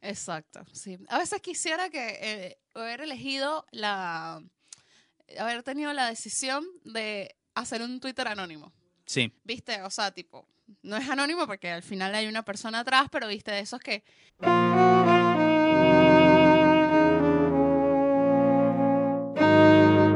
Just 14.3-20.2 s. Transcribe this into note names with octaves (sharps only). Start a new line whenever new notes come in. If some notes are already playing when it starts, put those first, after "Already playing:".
A#2 F3 F4
F#4
F4
D#4
F2 C3 D#3 F#3
E2 C#3 E3 D#4
D4
C#4
A#2 F3
C#4
G#2 D#3 F#3 D#4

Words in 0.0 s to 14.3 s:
Exacto, sí. A veces quisiera que eh, haber elegido la... haber tenido la decisión de hacer un Twitter anónimo. Sí, ¿Viste? O sea, tipo, no es anónimo porque al final hay una persona atrás, pero viste, de esos que